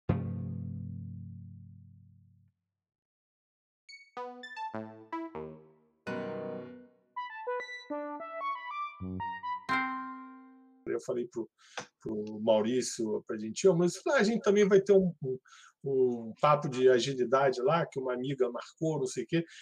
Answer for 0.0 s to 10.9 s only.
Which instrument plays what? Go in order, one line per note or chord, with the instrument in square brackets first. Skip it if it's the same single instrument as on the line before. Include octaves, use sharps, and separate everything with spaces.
[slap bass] G2 C3 F3 A3
[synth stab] C#7
B3
A6
A5
A2
E4
D#2
[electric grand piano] F#2 F#6 D#7 [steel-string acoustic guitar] B2 [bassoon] D#3 [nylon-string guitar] F#3 G3 B3
[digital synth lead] B5
A5
B4
B6
D4
E5
C#6
B5
D6
F#2
A#5
B5
[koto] C4 A#4 C5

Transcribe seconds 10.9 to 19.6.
Eu falei para o Maurício, para a gente, mas ah, a gente também vai ter um, um, um, papo de agilidade lá, que uma amiga marcou, não sei o quê.